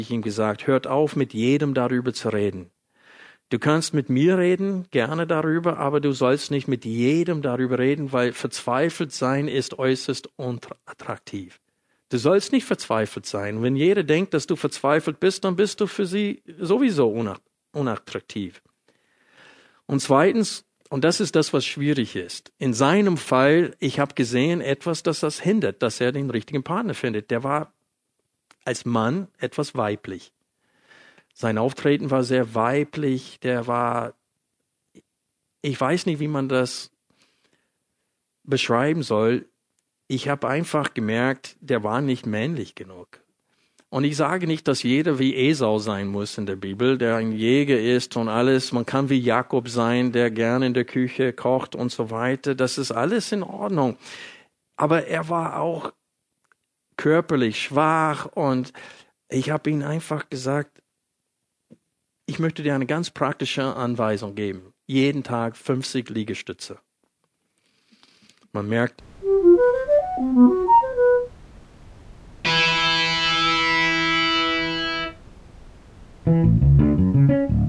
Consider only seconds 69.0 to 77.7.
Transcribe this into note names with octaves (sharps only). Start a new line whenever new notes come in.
G4
F4
B4
C5
D5
F#5
C4
B3
F#4
A#5
C5
B4
E4 B4
E3
A1
C#2
D2
F#2
C#3
C#4
D1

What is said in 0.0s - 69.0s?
ich ihm gesagt, hört auf, mit jedem darüber zu reden. Du kannst mit mir reden, gerne darüber, aber du sollst nicht mit jedem darüber reden, weil verzweifelt sein ist äußerst unattraktiv. Du sollst nicht verzweifelt sein. Wenn jeder denkt, dass du verzweifelt bist, dann bist du für sie sowieso unattraktiv. Und zweitens, und das ist das, was schwierig ist. In seinem Fall, ich habe gesehen etwas, das das hindert, dass er den richtigen Partner findet. Der war als Mann etwas weiblich. Sein Auftreten war sehr weiblich. Der war, ich weiß nicht, wie man das beschreiben soll ich habe einfach gemerkt, der war nicht männlich genug. Und ich sage nicht, dass jeder wie Esau sein muss in der Bibel, der ein Jäger ist und alles. Man kann wie Jakob sein, der gerne in der Küche kocht und so weiter. Das ist alles in Ordnung. Aber er war auch körperlich schwach und ich habe ihm einfach gesagt, ich möchte dir eine ganz praktische Anweisung geben. Jeden Tag 50 Liegestütze. Man merkt,